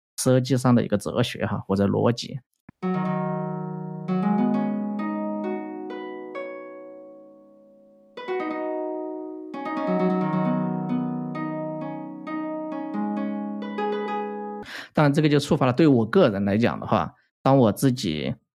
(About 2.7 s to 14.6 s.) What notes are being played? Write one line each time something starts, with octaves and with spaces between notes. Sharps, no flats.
F#3
D#3
D#3
F#3
G#3
B3
C#4
D#4
F#4
B4
C#5
B4
F#4
D#4
D#4
C#4
D#4
C#4
F#3
F#3
F#3
D#3
F#3
B3
B3
D#4
C#4
D#4
C#4
G#3
C#4
B4
G#4
B4
G#4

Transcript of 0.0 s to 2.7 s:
设计上的一个哲学哈，或者逻辑。